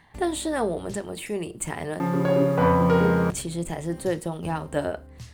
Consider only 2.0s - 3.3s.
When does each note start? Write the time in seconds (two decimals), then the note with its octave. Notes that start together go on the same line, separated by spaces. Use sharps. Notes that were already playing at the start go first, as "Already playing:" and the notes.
Already playing: C#3 F3
2.13 C#3
2.25 C#5
2.36 C#3
2.57 F2 B4
2.79 F3
2.90 A#4
3.01 G#3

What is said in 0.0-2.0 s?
但是呢，我们怎么去理财呢？